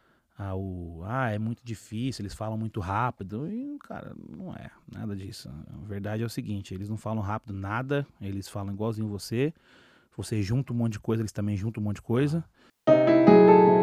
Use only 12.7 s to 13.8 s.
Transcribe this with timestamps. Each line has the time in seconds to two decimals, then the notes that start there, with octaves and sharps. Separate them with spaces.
12.87 C3 D#4
13.07 E4
13.27 F#3 G#4
13.48 A4
13.67 C3